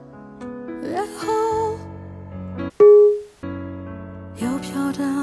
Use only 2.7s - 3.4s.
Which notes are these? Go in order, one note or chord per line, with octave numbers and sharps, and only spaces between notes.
G#4